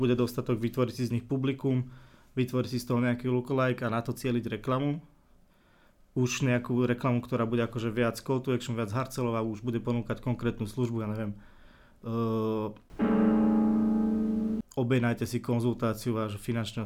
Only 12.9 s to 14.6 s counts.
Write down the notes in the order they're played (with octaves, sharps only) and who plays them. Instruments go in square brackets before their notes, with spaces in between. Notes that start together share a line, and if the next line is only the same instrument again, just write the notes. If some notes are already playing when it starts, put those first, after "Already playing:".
[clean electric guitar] G3 A3 A#3 C#4 D#4 G#4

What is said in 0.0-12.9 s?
bude dostatok, vytvoriť si z nich publikum, vytvoriť si z toho nejaký lookalike a na to cieliť reklamu. Už nejakú reklamu, ktorá bude akože viac call to action, viac harcelová, už bude ponúkať konkrétnu službu, ja neviem, uh,